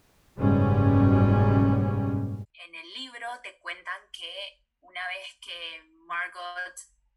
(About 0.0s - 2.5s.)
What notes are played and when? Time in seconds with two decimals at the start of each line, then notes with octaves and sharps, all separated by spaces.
0.38 F#1 G#2 B2 G3 C#4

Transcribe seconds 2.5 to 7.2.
En el libro te cuentan que una vez que Margot